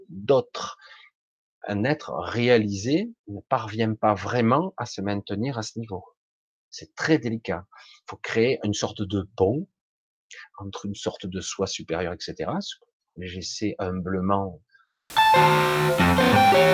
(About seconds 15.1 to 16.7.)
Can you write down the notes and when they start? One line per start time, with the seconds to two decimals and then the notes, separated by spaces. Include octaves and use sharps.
15.18 A5
15.34 F#4 C5
16.00 F2
16.18 B3 C5
16.32 G#2 G5
16.52 G4 C#5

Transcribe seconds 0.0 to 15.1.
d'autre. Un être réalisé ne parvient pas vraiment à se maintenir à ce niveau. C'est très délicat. Il faut créer une sorte de pont entre une sorte de soi supérieur, etc. J'essaie humblement,